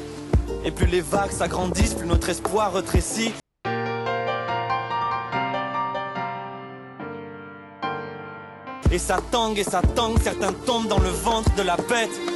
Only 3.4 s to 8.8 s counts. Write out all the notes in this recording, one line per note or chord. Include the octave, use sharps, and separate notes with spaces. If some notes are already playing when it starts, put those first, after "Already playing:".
A#2 A#3 G4
A#4
C5 F5
D5 G5
A#2 A#3 F5 A#5
G5 C6
A#5 D6
D6
G5 C6
C3 G3 C4 F5 A#5
D5 G5
A#5 D6
D5 G5
C3 G3 C4 F5 A#5
G2 D3 A#3
G2 D3 A#3 G5 C6
C4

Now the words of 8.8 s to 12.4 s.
Et ça tangue et ça tangue, certains tombent dans le ventre de la bête.